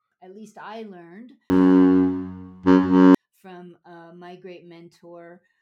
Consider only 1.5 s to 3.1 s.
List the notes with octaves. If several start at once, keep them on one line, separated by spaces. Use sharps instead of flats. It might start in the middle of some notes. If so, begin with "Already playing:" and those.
Already playing: F#2
F#2
F#2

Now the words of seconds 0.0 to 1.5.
at least I learned